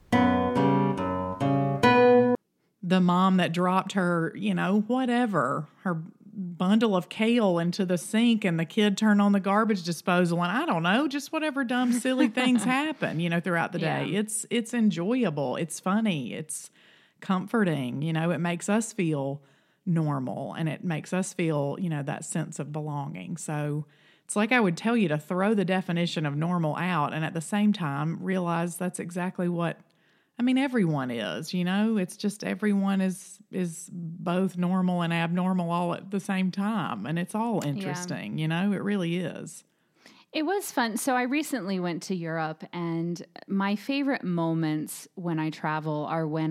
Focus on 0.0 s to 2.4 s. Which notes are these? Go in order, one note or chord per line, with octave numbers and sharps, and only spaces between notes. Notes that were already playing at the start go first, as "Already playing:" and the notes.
F#2 B3 B4
C#3 G3
F#2
C#3 G3
B2 B3 B4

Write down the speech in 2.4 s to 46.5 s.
the mom that dropped her, you know, whatever, her bundle of kale into the sink and the kid turned on the garbage disposal and I don't know, just whatever dumb silly things happen, you know, throughout the day. Yeah. It's it's enjoyable, it's funny, it's comforting, you know, it makes us feel normal and it makes us feel, you know, that sense of belonging. So it's like I would tell you to throw the definition of normal out and at the same time realize that's exactly what I mean, everyone is, you know, it's just everyone is is both normal and abnormal all at the same time. And it's all interesting, yeah. you know, it really is. It was fun. So I recently went to Europe, and my favorite moments when I travel are when